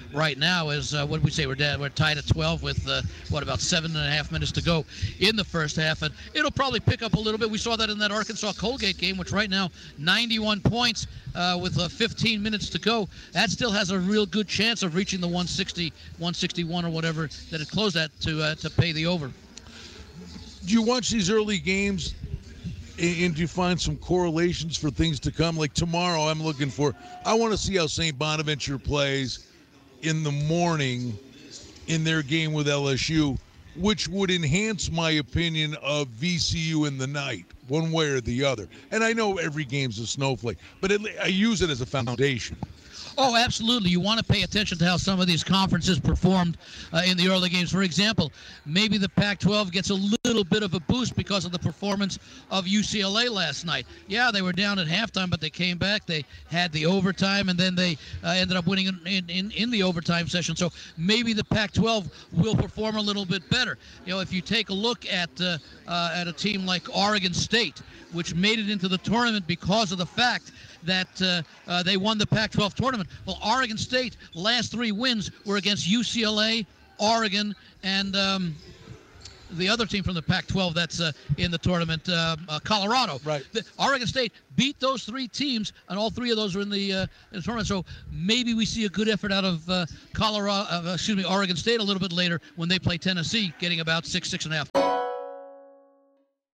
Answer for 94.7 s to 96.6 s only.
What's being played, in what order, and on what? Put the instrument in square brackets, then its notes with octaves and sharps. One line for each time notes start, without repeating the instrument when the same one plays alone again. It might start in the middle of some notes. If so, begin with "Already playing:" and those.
[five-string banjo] C#4 B4 E5 F#5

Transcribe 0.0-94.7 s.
right now. As uh, what we say? We're dead. We're tied at 12 with uh, what about seven and a half minutes to go in the first half, and it'll probably pick up a little bit. We saw that in that Arkansas Colgate game, which right now 91 points uh, with uh, 15 minutes to go. That still has a real good chance of reaching the 160, 161 or whatever that it closed at to uh, to pay the over. Do you watch these early games and do you find some correlations for things to come? Like tomorrow, I'm looking for. I want to see how St. Bonaventure plays in the morning in their game with LSU, which would enhance my opinion of VCU in the night one way or the other. And I know every game's a snowflake, but it, I use it as a foundation. Oh, absolutely. You want to pay attention to how some of these conferences performed uh, in the early games. For example, maybe the Pac 12 gets a little bit of a boost because of the performance of UCLA last night. Yeah, they were down at halftime, but they came back. They had the overtime, and then they uh, ended up winning in, in, in the overtime session. So maybe the Pac 12 will perform a little bit better. You know, if you take a look at, uh, uh at a team like Oregon State, which made it into the tournament because of the fact that uh, uh, they won the Pac 12 tournament. Well, Oregon State, last three wins were against UCLA, Oregon, and. Um, the other team from the Pac-12 that's uh, in the tournament, uh, uh, Colorado. Right. The, Oregon State beat those three teams, and all three of those are in the, uh, in the tournament. So maybe we see a good effort out of uh, Colorado, excuse me, Oregon State a little bit later when they play Tennessee, getting about six, six and a half